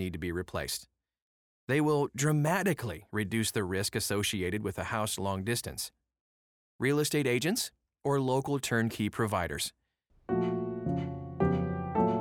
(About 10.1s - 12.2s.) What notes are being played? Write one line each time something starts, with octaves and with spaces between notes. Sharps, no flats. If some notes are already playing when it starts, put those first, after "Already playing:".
A#2 F3 A3 F#4
F2 C#3 F3
F2 C#3 F#3 B3 G4
A#2 F#3 A3 A4